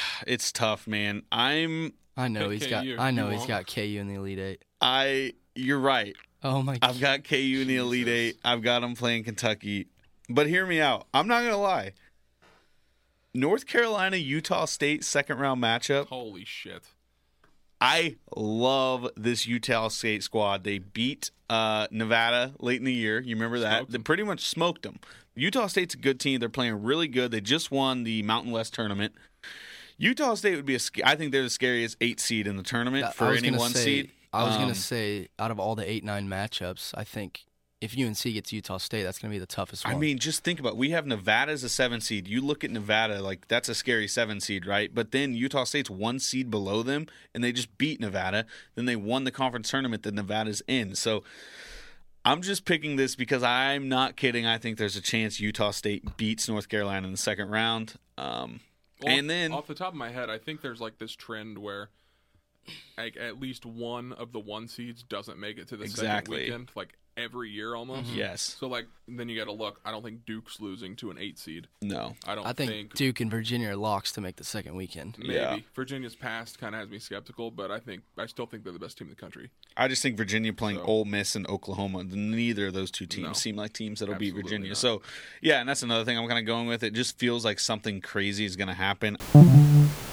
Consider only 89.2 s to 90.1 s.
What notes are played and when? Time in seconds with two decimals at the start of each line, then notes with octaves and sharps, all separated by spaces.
89.35 D3
89.41 F3
89.47 C3
89.54 D3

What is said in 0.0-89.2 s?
it's tough, man. I'm I know Pick he's got KU. I know You he's won't. got KU in the Elite Eight. I you're right. Oh my God. I've got KU in the Elite 8. I've got them playing Kentucky. But hear me out. I'm not going to lie. North Carolina Utah State second round matchup. Holy shit. I love this Utah State squad. They beat uh, Nevada late in the year. You remember that? Smoked They pretty much smoked them. Utah State's a good team. They're playing really good. They just won the Mountain West tournament. Utah State would be a. I think they're the scariest eight seed in the tournament I- for any one say, seed. I was Um, gonna say, out of all the eight nine matchups, I think if UNC gets Utah State, that's gonna be the toughest one. I mean, just think about. We have Nevada as a seven seed. You look at Nevada, like that's a scary seven seed, right? But then Utah State's one seed below them, and they just beat Nevada. Then they won the conference tournament that Nevada's in. So I'm just picking this because I'm not kidding. I think there's a chance Utah State beats North Carolina in the second round. Um, Well, and then off the top of my head, I think there's like this trend where like at least one of the one seeds doesn't make it to the Exactly. second weekend, like every year almost. Mm-hmm. yes, So like then you got to look. I don't think Duke's losing to an eight seed. no, I don't I think, Duke and Virginia are locks to make the second weekend. maybe Yeah. Virginia's past kind of has me skeptical, but I think I still think they're the best team in the country. I just think Virginia playing So- Ole Miss and Oklahoma, neither of those two teams No. seem like teams that'll beat Virginia. not. So, yeah, and that's another thing I'm kind of going with. It just feels like something crazy is going to happen.